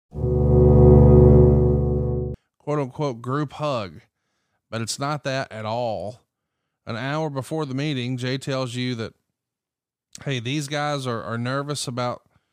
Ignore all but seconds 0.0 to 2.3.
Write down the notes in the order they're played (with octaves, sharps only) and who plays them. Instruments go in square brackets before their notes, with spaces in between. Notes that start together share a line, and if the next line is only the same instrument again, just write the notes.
[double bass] D2 B2